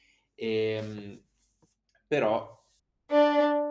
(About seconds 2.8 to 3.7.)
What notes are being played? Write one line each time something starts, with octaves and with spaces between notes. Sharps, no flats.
D4 D5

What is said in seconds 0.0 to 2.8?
ehm, però